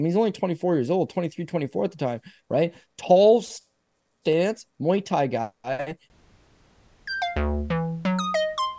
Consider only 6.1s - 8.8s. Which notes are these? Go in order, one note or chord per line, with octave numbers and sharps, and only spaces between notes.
G6
F5
D2
E3
F#3
D#6
D#5
C6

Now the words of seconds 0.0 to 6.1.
He's only 24 years old, 23, 24 at the time, right? Tall stance, Muay Thai guy.